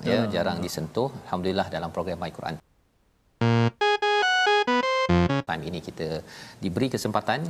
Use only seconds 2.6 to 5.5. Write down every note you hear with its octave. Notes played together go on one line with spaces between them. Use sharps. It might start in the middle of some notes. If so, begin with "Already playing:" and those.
A#2
G#4
G#4
F#5
G#4
B3
C5
F2
C#3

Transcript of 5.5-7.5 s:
Time ini kita diberi kesempatan